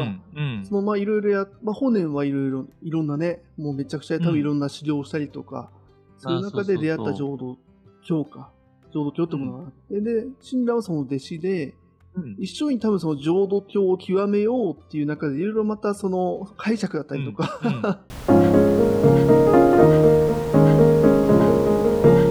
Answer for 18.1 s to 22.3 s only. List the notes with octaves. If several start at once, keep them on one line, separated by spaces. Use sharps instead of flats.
G#2 F3 C#4 F4
G#3 C#4
A#3
C#2 C#3 F3 A#3
A#3 D#4
G#4
C#4 F4
F4
D#2 D#3 A#3 D#4
A#3
A#3
D#2 D#3 G#3 C#4
A#3
G#3 C#4
F2 C#3 F3 G#3 C#4
G#3
A#3
G#3
A#3
C#2 C#3 F3 A#3